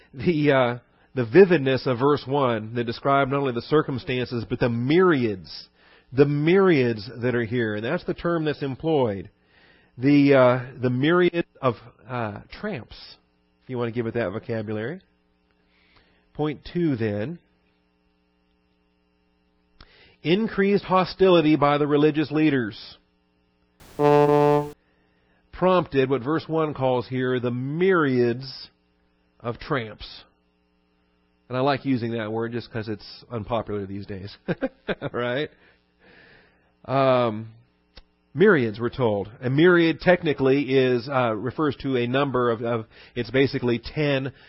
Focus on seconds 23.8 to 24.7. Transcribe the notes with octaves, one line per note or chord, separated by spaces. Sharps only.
D3
D3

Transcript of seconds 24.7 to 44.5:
prompted what verse 1 calls here the myriads of tramps. And I like using that word just because it's unpopular these days. right? Um, myriads, we're told. A myriad technically is uh, refers to a number of, of it's basically ten